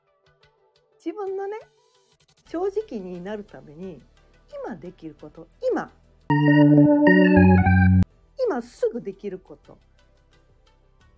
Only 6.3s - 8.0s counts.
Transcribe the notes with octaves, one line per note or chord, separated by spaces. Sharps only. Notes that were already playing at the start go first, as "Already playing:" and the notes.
Already playing: D3 A#5
D4
D4
F#3 A#5
A5
F#2 G#5
F#5
F#2 G5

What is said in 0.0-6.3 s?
自分のね正直になるために今できること今